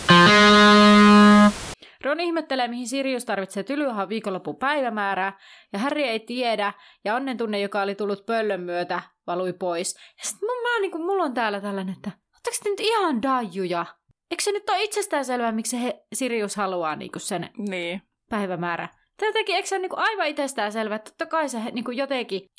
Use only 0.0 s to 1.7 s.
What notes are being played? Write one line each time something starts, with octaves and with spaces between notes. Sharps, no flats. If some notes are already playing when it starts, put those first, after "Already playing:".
F3
G#3